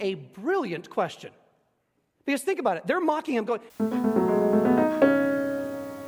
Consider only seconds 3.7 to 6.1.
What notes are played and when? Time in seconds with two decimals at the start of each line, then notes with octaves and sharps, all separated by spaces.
3.80 A3
3.91 B3
4.04 A3
4.16 F#3
4.28 G#3
4.41 G#3
4.53 A3
4.65 B3
4.78 D#4
5.02 C#4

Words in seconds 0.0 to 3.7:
a brilliant question. Because think about it. They're mocking him, going,